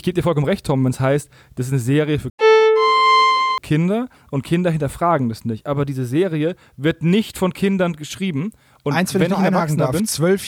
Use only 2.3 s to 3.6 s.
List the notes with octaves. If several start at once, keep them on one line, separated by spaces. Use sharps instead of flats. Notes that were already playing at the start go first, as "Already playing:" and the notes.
A4
C6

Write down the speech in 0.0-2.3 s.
gebe dir vollkommen recht, Tom, wenn es heißt, das ist eine Serie für